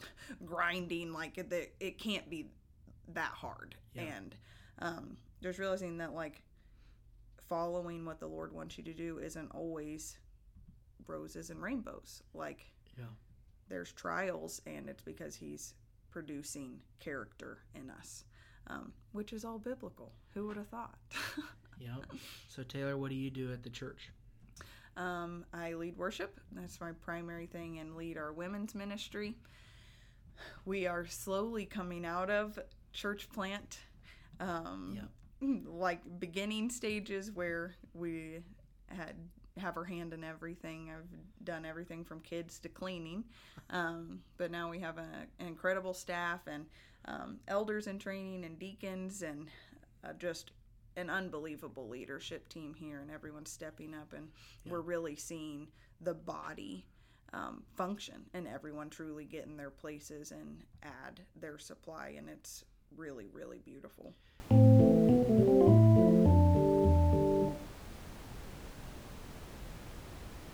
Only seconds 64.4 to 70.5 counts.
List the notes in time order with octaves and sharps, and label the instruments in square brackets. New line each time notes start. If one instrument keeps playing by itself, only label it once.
[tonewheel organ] A2 C4
E3 A3
B2 B3
A3
G3
C4
F4
A2 E4
F3 A3
F2 D4
D3 G3
E2
D3 G3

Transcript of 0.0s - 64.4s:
grinding. Like it, it can't be that hard. Yeah. And um, just realizing that like following what the Lord wants you to do isn't always roses and rainbows. Like Yeah. there's trials, and it's because He's producing character in us, um, which is all biblical. Who would have thought? Yep. So, Taylor, what do you do at the church? Um, I lead worship. That's my primary thing, and lead our women's ministry. We are slowly coming out of church plant, um, Yep. like beginning stages where we had have our hand in everything. I've done everything from kids to cleaning, um, but now we have a, an incredible staff and um, elders in training and deacons and uh, just an unbelievable leadership team here, and everyone's stepping up, and we're really seeing the body um, function and everyone truly get in their places and add their supply, and it's really, really beautiful.